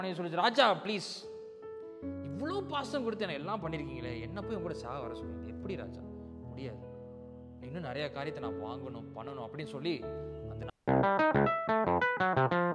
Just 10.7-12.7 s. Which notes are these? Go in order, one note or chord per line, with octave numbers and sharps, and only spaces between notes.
C2
G3
D#4
C#2
E5
A3
F2
B4
F#3
C3
F3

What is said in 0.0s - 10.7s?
மனைவி சொல்லிச்சு ராஜா ப்ளீஸ் இவ்வளோ பாசம் கொடுத்து எனக்கு எல்லாம் பண்ணியிருக்கீங்களே என்ன போய் கூட சாக வர சொல்லுங்க எப்படி ராஜா? முடியாது. இன்னும் நிறையா காரியத்தை நான் வாங்கணும் பண்ணணும் அப்படின்னு சொல்லி அந்த